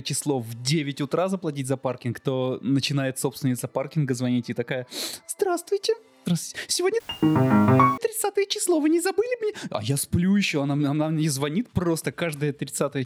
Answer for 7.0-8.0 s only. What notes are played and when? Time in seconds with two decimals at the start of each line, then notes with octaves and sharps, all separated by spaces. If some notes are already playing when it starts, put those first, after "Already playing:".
7.09 F7
7.22 D#3
7.35 C3
7.50 G#2
7.68 C3
7.80 C#6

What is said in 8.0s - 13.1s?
30 число, вы не забыли мне? А я сплю еще, она, она мне звонит просто каждое 30